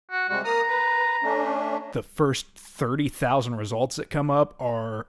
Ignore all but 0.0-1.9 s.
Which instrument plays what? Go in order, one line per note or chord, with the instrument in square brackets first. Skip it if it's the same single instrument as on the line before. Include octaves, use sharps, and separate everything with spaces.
[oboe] F#4
[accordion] C3 G3 G#3 [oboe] F#4
[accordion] A#3 D#6 F6 [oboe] A#5
[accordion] B4
A3 C#4 D4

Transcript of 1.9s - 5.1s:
the first 30,000 results that come up are